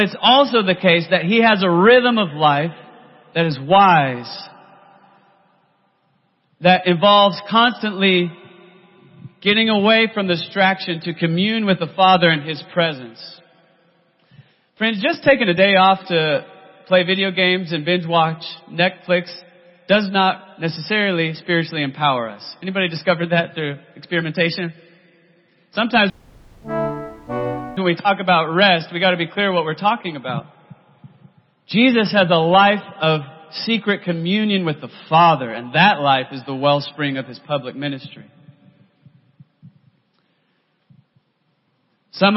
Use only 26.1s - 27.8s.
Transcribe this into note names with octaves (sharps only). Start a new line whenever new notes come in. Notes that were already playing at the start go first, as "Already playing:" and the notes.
D3 A3 E4
B2 B3 D4 F#4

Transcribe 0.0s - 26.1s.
it's also the case that he has a rhythm of life that is wise that involves constantly getting away from distraction to commune with the Father in His presence. Friends, just taking a day off to play video games and binge watch Netflix does not necessarily spiritually empower us. Anybody discovered that through experimentation? Sometimes